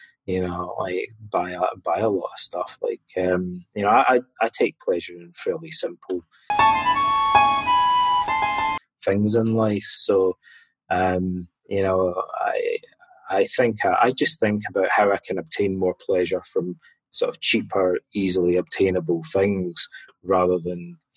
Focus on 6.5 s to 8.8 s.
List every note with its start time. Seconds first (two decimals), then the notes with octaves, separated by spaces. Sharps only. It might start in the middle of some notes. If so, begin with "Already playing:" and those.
Already playing: G#5
6.58 A5 C#6
6.74 C6
6.84 B5
6.95 C#6
7.35 G#5
7.66 B5
8.28 A5 C6
8.42 G#5
8.58 A5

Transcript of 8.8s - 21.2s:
things in life. So, um, you know, I I think I, I just think about how I can obtain more pleasure from sort of cheaper, easily obtainable things rather than